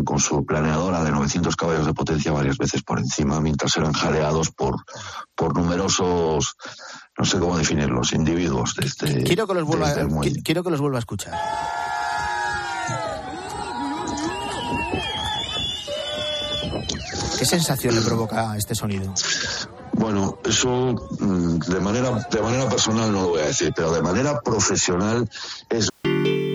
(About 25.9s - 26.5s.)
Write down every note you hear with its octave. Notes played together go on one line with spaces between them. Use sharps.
D3 F#3 B3 D4 F4 G4
G4 A4